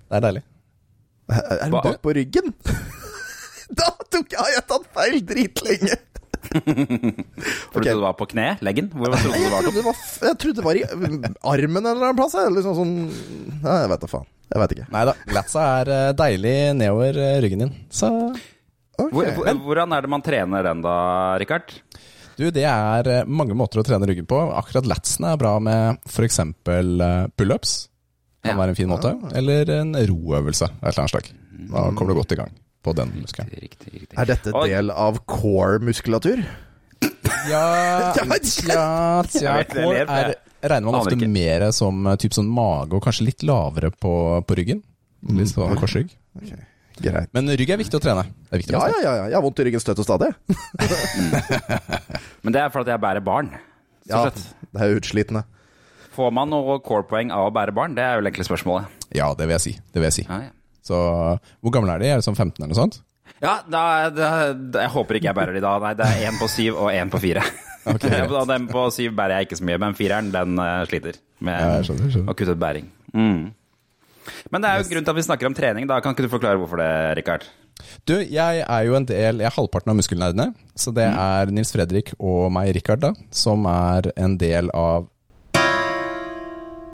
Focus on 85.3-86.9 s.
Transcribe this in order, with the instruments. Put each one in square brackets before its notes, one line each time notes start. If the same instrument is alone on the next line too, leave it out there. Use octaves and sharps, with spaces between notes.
[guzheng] E4 F4 C#5 D#5 G5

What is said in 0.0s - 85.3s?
Det er deilig. Er den ba bak på ryggen? Da tok jeg, har jeg tatt feil dritlenge. For Ok. du trodde det var på kne? Leggen? Hvor trodde Jeg trodde det var, jeg trodde det var i armen eller en plass. Eller sånn, sånn Jeg vet da faen. Jeg vet ikke. Nei da. Letza er eh, deilig nedover eh, ryggen din. Så okay. Hvor, hvor, hvordan er det man trener den da, Richard? du, det er eh, mange måter å trene ryggen på. Akkurat latsen er bra med f.eks. pullups. Kan Ja. være en fin måte. Eller en roøvelse av et eller annet slag. Da kommer du godt i gang på den muskelen. Riktig, riktig. Er dette del av core-muskulatur? Ja, ja, ja, core er, regner man ofte mer som eh, typ sånn mage, og kanskje litt lavere på, på ryggen. Litt sånn korsrygg. Greit. Men rygg er viktig å trene. Det er viktig Ja, ja, ja, ja. Jeg har vondt i ryggen støtt og stadig. Men det er fordi jeg bærer barn. Ja, det er utslitende. Får man noe core-poeng av å bære barn? Det er jo egentlig spørsmålet. Ja, det vil jeg si. Det vil jeg si. Ja, ja. Så hvor gamle er de? Er det sånn 15 eller noe sånt? Ja, da, da, jeg håper ikke jeg bærer de da. Nei, det er én på syv og én på fire. Okay. Den på syv bærer jeg ikke så mye, men fireren den eh, sliter med Ja, skjønner, skjønner. å kutte ut bæring. Mm. Men det er jo grunnen til at vi snakker om trening. Da Kan ikke du forklare hvorfor det, Rikard? Du, jeg er jo en del Jeg er halvparten av Muskelnerdene. Så det er Nils Fredrik og meg, Rikard, da, som er en del av